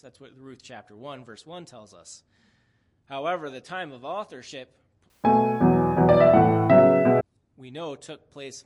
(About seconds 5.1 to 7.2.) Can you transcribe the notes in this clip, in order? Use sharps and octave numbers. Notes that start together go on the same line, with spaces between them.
B2 A3 G#5
E2 B2 F#3
E2 B2 F#3 B3
D5
E5
A2 E3 A3 F#5
C#3 F#3 B3 E5
B2 G#3 B3